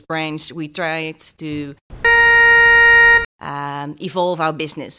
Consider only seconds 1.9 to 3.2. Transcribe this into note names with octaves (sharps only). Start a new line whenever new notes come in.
A#4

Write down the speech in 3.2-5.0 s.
um, evolve our business.